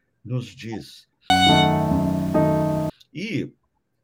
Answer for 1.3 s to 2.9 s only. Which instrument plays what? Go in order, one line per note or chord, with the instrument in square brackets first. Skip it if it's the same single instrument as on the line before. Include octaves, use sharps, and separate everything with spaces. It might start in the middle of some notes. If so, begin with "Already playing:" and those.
Already playing: [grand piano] F#2 [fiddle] F#5
[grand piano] D#3 A3 D#4
F#2
D#3 A3 D#4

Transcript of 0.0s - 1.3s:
nos diz.